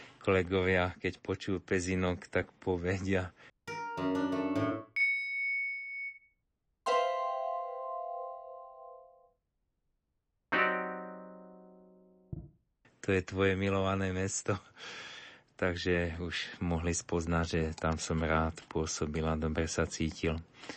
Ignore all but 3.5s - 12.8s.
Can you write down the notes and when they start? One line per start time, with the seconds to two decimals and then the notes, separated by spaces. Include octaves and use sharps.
3.67 A#4
3.97 F#2
4.15 D4
4.32 A3
4.55 A2
4.96 C#7
6.86 B4 C5 E5 F5 G5 C6
10.52 F#3 C4 D#4 F#4 G4 D5